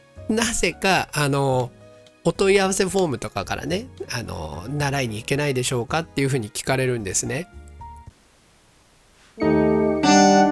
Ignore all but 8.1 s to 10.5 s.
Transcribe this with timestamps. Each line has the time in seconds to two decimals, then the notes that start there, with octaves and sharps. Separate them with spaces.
9.40 D#2 A3 D#4 G4 C#7
10.03 G3 D4 F#5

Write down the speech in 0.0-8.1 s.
なぜか、あの、お問い合わせフォームとかからね、あの、習いに行けないでしょうかっていうふうに聞かれるんですね。